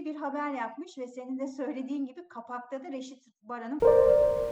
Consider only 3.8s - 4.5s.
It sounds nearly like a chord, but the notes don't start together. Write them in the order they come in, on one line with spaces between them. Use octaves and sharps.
A#4 C5 D5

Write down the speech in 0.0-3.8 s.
bir haber yapmış ve senin de söylediğin gibi kapakta da Reşit Baran'ın